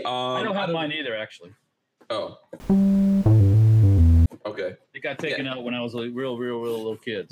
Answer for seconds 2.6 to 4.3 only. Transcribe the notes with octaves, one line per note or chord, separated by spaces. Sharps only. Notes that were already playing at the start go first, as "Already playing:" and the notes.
G3
A2
G2
A2
G2
E2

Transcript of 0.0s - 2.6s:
Um, I don't have mine either, actually. Oh,